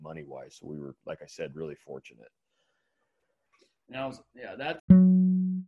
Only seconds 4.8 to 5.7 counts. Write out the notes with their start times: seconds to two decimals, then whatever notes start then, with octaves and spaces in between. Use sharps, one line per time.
4.90 F#3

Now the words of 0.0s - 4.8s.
money wise. So we were, like I said, really fortunate. And I was, yeah, that